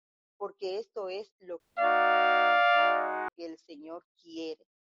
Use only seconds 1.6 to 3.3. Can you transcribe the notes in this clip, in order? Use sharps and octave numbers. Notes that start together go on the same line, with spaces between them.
A#3 D#4 F#4 D5 F5
G#3 D#4 F#4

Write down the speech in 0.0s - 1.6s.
porque esto es lo